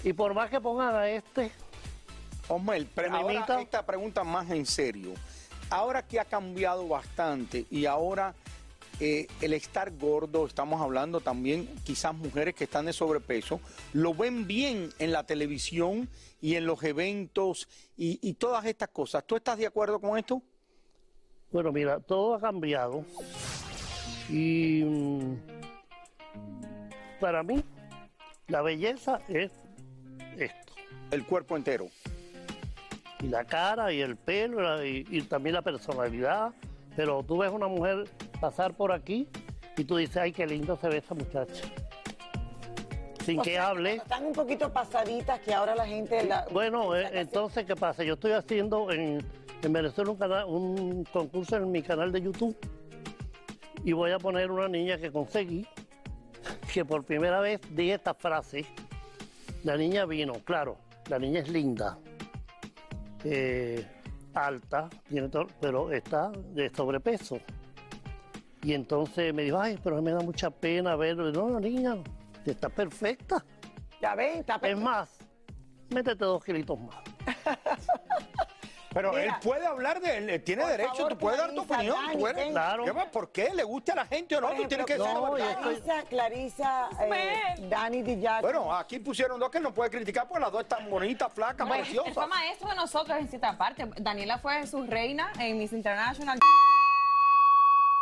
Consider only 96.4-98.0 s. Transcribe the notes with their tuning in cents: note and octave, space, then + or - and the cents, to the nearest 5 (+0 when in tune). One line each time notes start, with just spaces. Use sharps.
C#6 +20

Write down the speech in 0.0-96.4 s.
Y por más que pongan a este, Osmel, pero ahora esta pregunta más en serio. Ahora que ha cambiado bastante y ahora eh, el estar gordo, estamos hablando también quizás mujeres que están de sobrepeso, lo ven bien en la televisión y en los eventos y, y todas estas cosas. ¿Tú estás de acuerdo con esto? bueno, mira, todo ha cambiado. Y mm, para mí, la belleza es esto. El cuerpo entero. y la cara y el pelo y, y también la personalidad. Pero tú ves una mujer pasar por aquí y tú dices, ay, qué lindo se ve esa muchacha. Sin o que sea, hable. Están un poquito pasaditas que ahora la gente... la- Bueno, eh, entonces, ¿qué pasa? Yo estoy haciendo en, en Venezuela un, canal, un concurso en mi canal de YouTube y voy a poner una niña que conseguí, que por primera vez di esta frase. La niña vino, claro, la niña es linda, eh, alta, tiene todo, pero está de sobrepeso. Y entonces me dijo, ay, pero me da mucha pena verlo. No, la niña está perfecta. Ya ven, está Es más, métete dos kilitos más. Pero Mira. él puede hablar de él, tiene derecho, favor, tú puedes dar tu opinión. tú eres-. Claro. ¿Por qué? ¿Le guste a la gente o no? Tú tienes que decir la verdad. Clarisa, Clarisa, eh, Dani Dillac. Bueno, aquí pusieron dos que no puede criticar porque las dos están bonitas, flacas, Bueno, él fue preciosas. maestro de nosotros en cierta parte. Daniela fue su reina en Miss International.